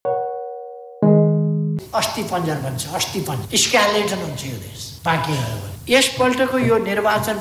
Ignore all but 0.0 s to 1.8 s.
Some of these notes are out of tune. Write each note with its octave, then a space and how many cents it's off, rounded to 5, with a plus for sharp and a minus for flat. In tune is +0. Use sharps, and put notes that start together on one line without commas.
A#4 +40 C#5 +0 F#5 +0
D#3 +25 G#3 +0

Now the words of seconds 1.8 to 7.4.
अस्ति पन्जर बन्छ अस्ति पन्जर। स्क्यालेटन हुन्छ यो देश बाँकी रह्यो भने यसपल्टको यो निर्वाचन